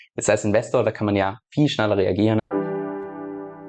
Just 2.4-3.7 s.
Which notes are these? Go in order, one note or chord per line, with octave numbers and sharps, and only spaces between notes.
E3 G3 D4 G4 B4